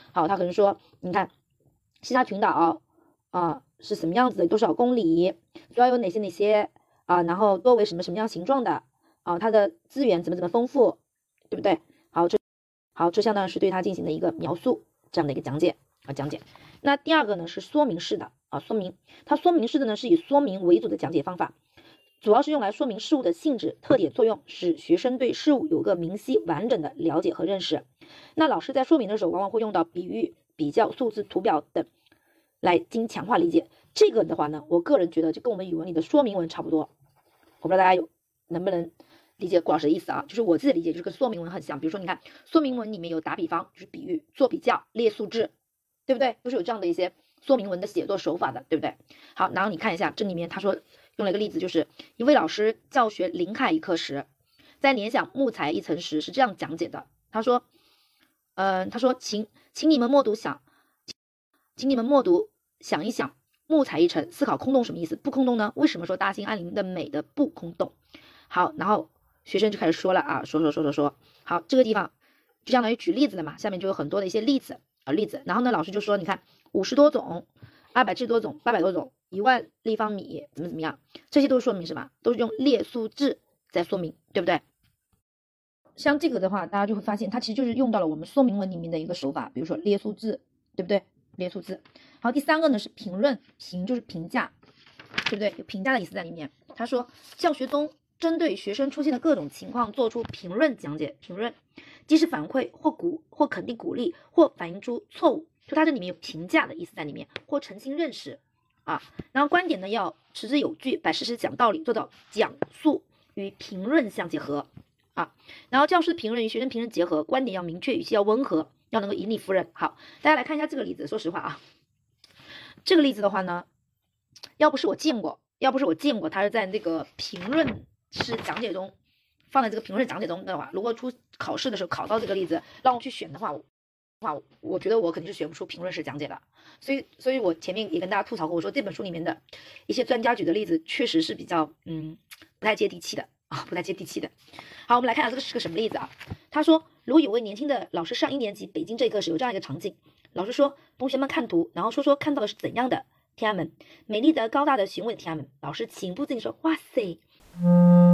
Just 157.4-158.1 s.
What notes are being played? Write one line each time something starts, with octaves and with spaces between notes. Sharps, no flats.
F3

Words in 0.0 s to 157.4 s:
好，他可能说，你看西沙群岛啊是什么样子的，多少公里，主要有哪些哪些。啊，然后多为什么什么样形状的啊？它的资源怎么怎么丰富，对不对？好，这好，这相当于是对它进行的一个描述，这样的一个讲解啊讲解。那第二个呢是说明式的啊，说明它说明式的呢是以说明为主的讲解方法，主要是用来说明事物的性质、特点、作用，使学生对事物有个明晰完整的了解和认识。那老师在说明的时候，往往会用到比喻、比较、数字、图表等来经强化理解。这个的话呢，我个人觉得就跟我们语文里的说明文差不多。我不知道大家有能不能理解顾老师的意思啊？就是我自己理解，就是跟说明文很像。比如说，你看说明文里面有打比方，就是比喻、做比较、列数字，对不对？都是有这样的一些说明文的写作手法的，对不对？好，然后你看一下这里面，他说用了一个例子，就是一位老师教学林海一课时，在联想木材一层时是这样讲解的。他说，嗯，他说，请请你们默读想，请你们默读想一想。木材一层，思考空洞什么意思？不空洞呢？为什么说大兴安岭的美的不空洞？好，然后学生就开始说了啊，说说说说说。好，这个地方就相当于举例子了嘛，下面就有很多的一些例子啊例子。然后呢，老师就说，你看五十多种，二百七十多种，八百多种，一万立方米怎么怎么样？这些都是说明什么？都是用列数字在说明，对不对？像这个的话，大家就会发现，它其实就是用到了我们说明文里面的一个手法，比如说列数字，对不对？列数字，好，第三个呢是评论，评就是评价，对不对？有评价的意思在里面。他说，教学中针对学生出现的各种情况做出评论讲解，评论既是反馈或鼓或肯定鼓励，或反映出错误，就它这里面有评价的意思在里面，或澄清认识啊。然后观点呢要持之有据，把事实讲道理，做到讲述与评论相结合啊。然后教师评论与学生评论结合，观点要明确，语气要温和。要能够引领夫人。好，大家来看一下这个例子。说实话啊，这个例子的话呢，要不是我见过，要不是我见过，他是在那个评论式讲解中放在这个评论讲解中的话，如果出考试的时候考到这个例子，让我去选的话，话，我觉得我肯定是选不出评论式讲解的。所以，所以我前面也跟大家吐槽过，我说这本书里面的一些专家举的例子确实是比较嗯不太接地气的啊，不太接地气的。好，我们来看下这个是个什么例子啊？他说，如果有位年轻的老师上一年级北京这一课时有这样一个场景，老师说，同学们看图，然后说说看到的是怎样的天安门，美丽的、高大的、雄伟的天安门。老师情不自禁说，哇塞，